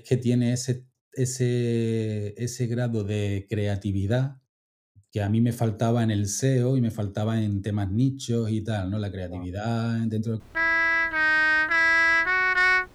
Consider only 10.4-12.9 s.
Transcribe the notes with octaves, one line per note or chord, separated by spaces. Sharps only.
E4
D#4
E4
F#4
F#4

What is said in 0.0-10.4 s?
que tiene ese ese, ese grado de creatividad que a mí me faltaba en el SEO y me faltaba en temas nichos y tal, ¿no? La creatividad dentro del